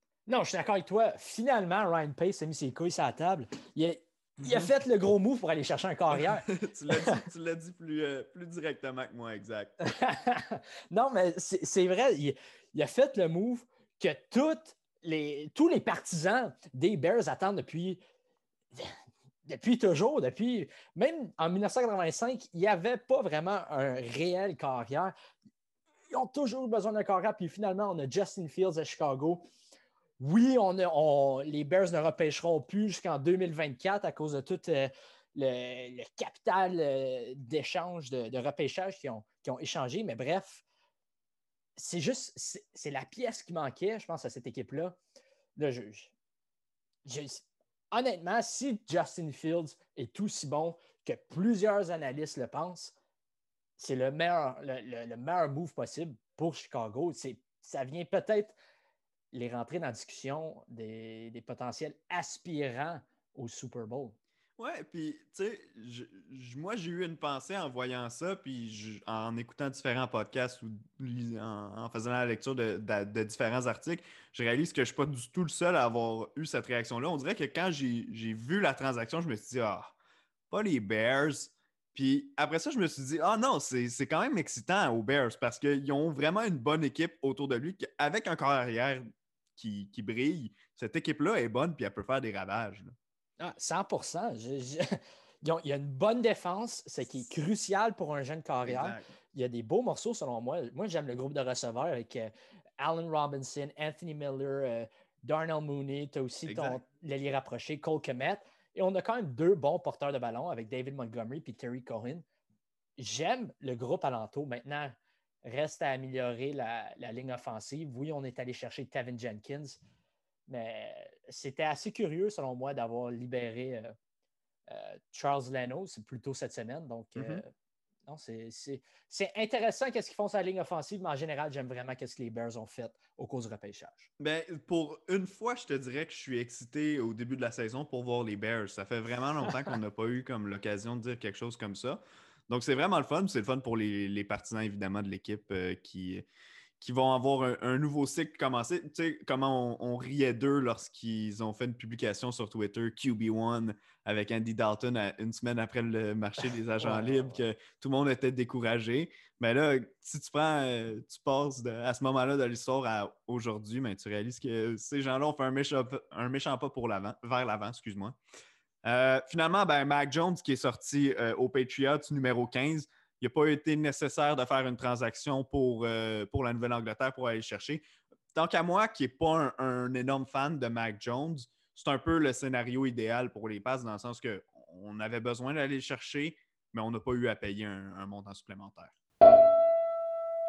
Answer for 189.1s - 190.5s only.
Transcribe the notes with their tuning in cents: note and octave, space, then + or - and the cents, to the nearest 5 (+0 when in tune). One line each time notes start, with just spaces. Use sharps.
E5 +10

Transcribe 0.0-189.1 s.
Non, je suis d'accord avec toi. Finalement, Ryan Pace a mis ses couilles sur la table. Il a, fait le gros move pour aller chercher un carrière. tu l'as dit, plus, euh, plus, directement que moi, exact. non, mais c'est vrai. Il, a fait le move que toutes les, tous les partisans des Bears attendent depuis, depuis toujours. Depuis, même en 1985, il n'y avait pas vraiment un réel carrière ils ont toujours besoin d'un carrière. Puis finalement, on a Justin Fields à Chicago. Oui, on, les Bears ne repêcheront plus jusqu'en 2024 à cause de tout euh, le, capital euh, d'échange, de, repêchage qui ont, ont échangé. Mais bref, c'est juste, c'est la pièce qui manquait, je pense, à cette équipe-là. Le juge. honnêtement, si Justin Fields est aussi bon que plusieurs analystes le pensent, c'est le meilleur, le, meilleur move possible pour Chicago. Ça vient peut-être les rentrer dans la discussion des, potentiels aspirants au Super Bowl. Ouais, puis, tu sais, moi, j'ai eu une pensée en voyant ça, puis en écoutant différents podcasts ou en, faisant la lecture de, différents articles, je réalise que je ne suis pas du tout le seul à avoir eu cette réaction-là. On dirait que quand j'ai vu la transaction, je me suis dit, ah, pas les Bears, puis après ça, je me suis dit, ah non, c'est quand même excitant aux Bears parce qu'ils ont vraiment une bonne équipe autour de lui avec un corps arrière qui, brille. Cette équipe-là est bonne puis elle peut faire des ravages. Ah, 100% il y a une bonne défense, ce qui est crucial pour un jeune carrière. Il y a des beaux morceaux selon moi. Moi, j'aime le groupe de receveurs avec euh, Allen Robinson, Anthony Miller, euh, Darnell Mooney, tu as aussi ton Exact. l'allié rapproché, Cole Komet. Et on a quand même deux bons porteurs de ballon avec David Montgomery et Terry Cohen. J'aime le groupe alentour. Maintenant, reste à améliorer la, ligne offensive. Oui, on est allé chercher Tevin Jenkins, mais c'était assez curieux, selon moi, d'avoir libéré euh, euh, Charles Leno, c'est plutôt cette semaine. Donc, euh, Mhm. C'est- intéressant qu'est-ce qu'ils font sur la ligne offensive, mais en général, j'aime vraiment qu'est-ce que les Bears ont fait au cours du repêchage. Ben, pour une fois, je te dirais que je suis excité au début de la saison pour voir les Bears. Ça fait vraiment longtemps qu'on n'a pas eu comme l'occasion de dire quelque chose comme ça. Donc, c'est vraiment le fun. C'est le fun pour les, les partisans, évidemment, de l'équipe euh, qui, qui vont avoir un, un nouveau cycle commencé. Tu sais, comment on, on riait d'eux lorsqu'ils ont fait une publication sur Twitter, QB1, avec Andy Dalton, à- une semaine après le marché des agents libres, que tout le monde était découragé. Mais là, si tu prends, euh, tu passes de- à ce moment-là de l'histoire à aujourd'hui, mais tu réalises que ces gens-là ont fait un méchant, un méchant pas pour l'avant, vers l'avant, excuse-moi. Euh, finalement, ben, Mac Jones, qui est sorti euh, au Patriots numéro 15, il n'a pas été nécessaire de faire une transaction pour, euh, pour la Nouvelle-Angleterre pour aller le chercher. Tant qu'à moi, qui n'est pas un, énorme fan de Mac Jones, c'est un peu le scénario idéal pour les passes dans le sens qu'on avait besoin d'aller le chercher, mais on n'a pas eu à payer un, montant supplémentaire.